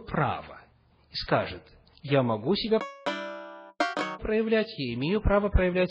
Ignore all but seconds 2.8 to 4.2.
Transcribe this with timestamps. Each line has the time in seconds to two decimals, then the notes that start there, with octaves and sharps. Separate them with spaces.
2.81 C#5
3.06 G3 D4 E4
3.80 F#4 G4 F5
3.97 D#3 F#3 C#5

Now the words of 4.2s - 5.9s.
проявлять, я имею право проявлять